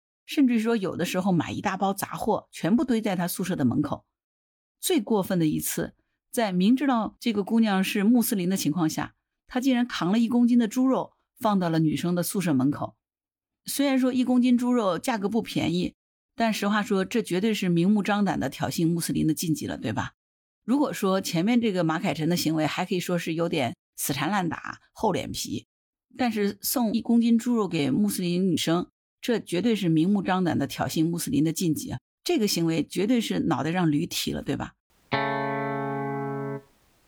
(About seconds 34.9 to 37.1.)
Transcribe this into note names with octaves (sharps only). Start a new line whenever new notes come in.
C#3 A3